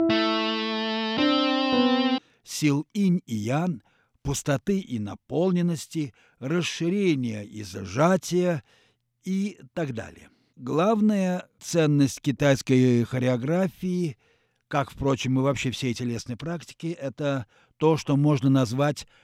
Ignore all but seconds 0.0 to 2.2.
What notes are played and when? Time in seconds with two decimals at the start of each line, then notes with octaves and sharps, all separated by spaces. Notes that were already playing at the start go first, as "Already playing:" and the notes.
Already playing: E4
0.10 A3
1.18 C4 D4
1.72 B3